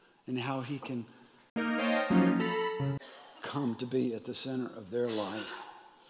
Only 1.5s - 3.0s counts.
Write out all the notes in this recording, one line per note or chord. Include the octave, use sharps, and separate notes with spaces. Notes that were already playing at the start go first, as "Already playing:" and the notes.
A#3 D#4 A#4
C5 C#5 D#5 F5 G5 A5
F3 F#3 A#3 C#4 D#4 F4
A4 A#5 B5
C#3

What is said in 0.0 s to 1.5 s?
and how he can